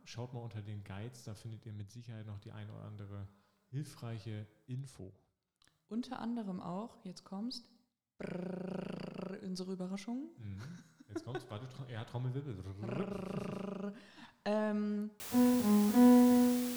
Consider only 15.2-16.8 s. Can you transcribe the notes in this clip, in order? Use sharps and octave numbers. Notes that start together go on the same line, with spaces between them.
B3
G#3
B3